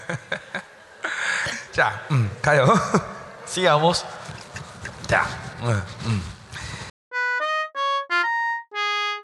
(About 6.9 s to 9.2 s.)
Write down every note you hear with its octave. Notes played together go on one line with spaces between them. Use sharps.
B4
D#5
C#5
F4
A#5
G#4